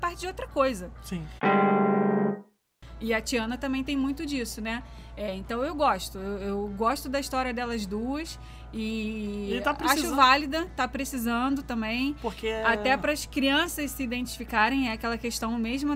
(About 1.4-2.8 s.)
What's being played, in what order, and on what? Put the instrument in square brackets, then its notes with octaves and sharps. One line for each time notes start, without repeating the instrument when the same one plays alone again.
[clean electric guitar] D2 G3 G#3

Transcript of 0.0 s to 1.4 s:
parte de outra coisa. Sim.